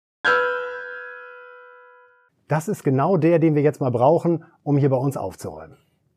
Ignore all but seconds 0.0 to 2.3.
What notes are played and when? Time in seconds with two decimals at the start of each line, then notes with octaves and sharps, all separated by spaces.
0.25 B4 E6 F6 G6 G#6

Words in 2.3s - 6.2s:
das ist genau der, den wir jetzt mal brauchen, um hier bei uns aufzuräumen.